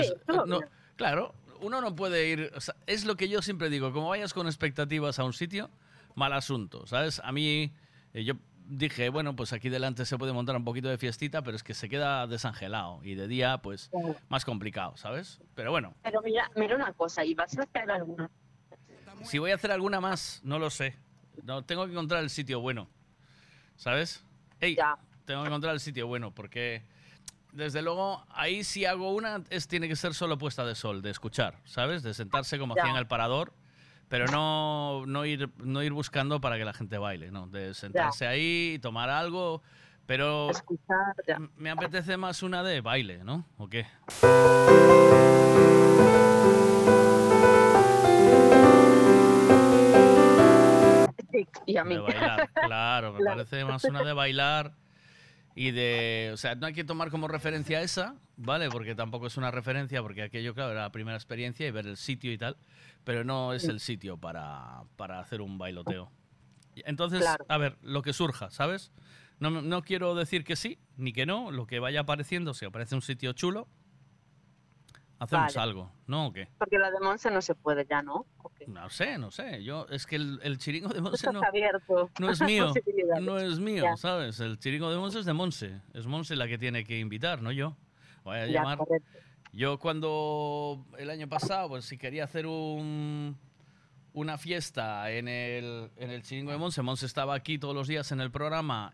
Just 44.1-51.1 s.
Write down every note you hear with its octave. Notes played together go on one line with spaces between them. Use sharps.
C3 B4
B4
E3 G3 C5
C5
C3
E3 G3
A2 B4
A4
B4
G3
A2 B4
G3 A4
B4
A4
B2 G4
F4
G3
B3
C4
C4
B2 D4
G3
B2 C4
B3
G3 C4
D4
B2 E4
G3 E4